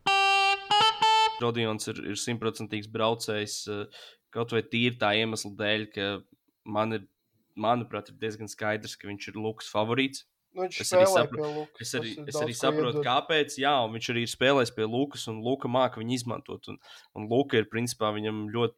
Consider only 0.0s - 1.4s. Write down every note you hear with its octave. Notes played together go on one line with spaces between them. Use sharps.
G4
G#4
A4
A4